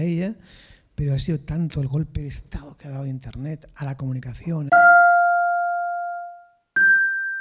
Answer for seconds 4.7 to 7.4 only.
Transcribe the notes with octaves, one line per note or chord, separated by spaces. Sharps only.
F5 F6
G6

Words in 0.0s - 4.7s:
a ella, pero ha sido tanto el golpe de Estado que ha dado Internet a la comunicación,